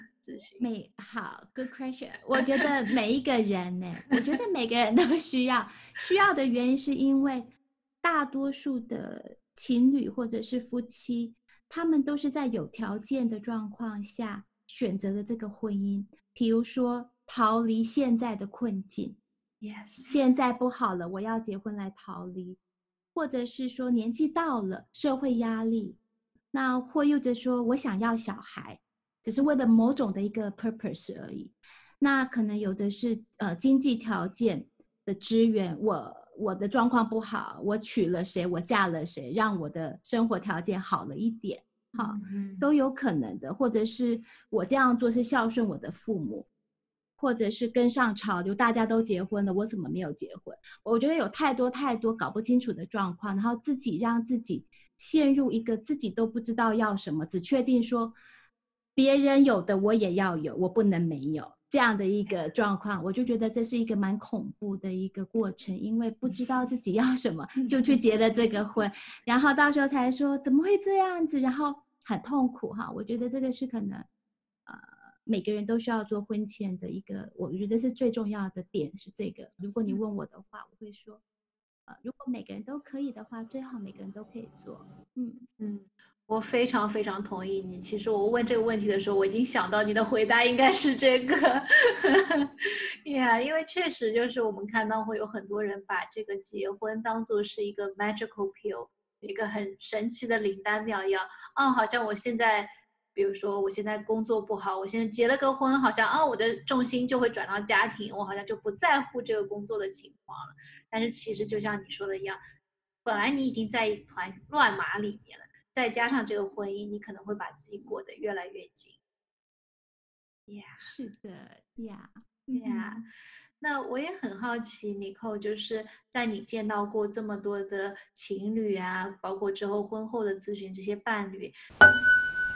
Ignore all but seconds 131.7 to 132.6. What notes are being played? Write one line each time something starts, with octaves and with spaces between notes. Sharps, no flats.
F#6